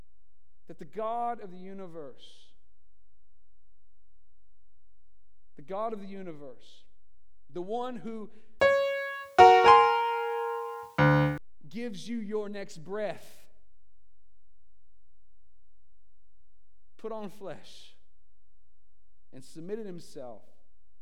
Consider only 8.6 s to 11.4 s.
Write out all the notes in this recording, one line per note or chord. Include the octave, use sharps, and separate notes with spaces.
C#5
F#4 A#4
A#4 G#5 C6
D2